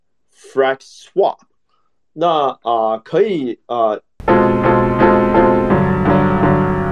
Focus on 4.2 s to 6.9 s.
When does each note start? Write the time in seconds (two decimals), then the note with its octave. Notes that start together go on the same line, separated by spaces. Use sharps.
4.28 B2 G#3 C4 F4 A4
4.63 B2 G#3 C4 F4 A4
4.99 B2 G#3 C4 F4 A4
5.34 B2 G#3 C4 F4 A4
5.70 G2 D3 F#3
6.05 G2 D3 F#3
6.41 G2 D3 F#3